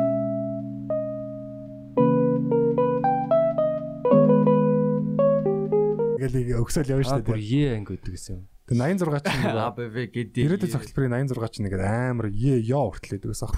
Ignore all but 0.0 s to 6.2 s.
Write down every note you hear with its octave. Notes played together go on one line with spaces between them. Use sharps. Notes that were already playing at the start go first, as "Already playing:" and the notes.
Already playing: B2 G#3 C#4 E5
D#5
C#3 E3 A#3 C#4 B4
A#4
B4
G5
E5
D#5
B4
D#3 G#3 B3 C#5
B4
B4
C#5
G4
G#4
A#4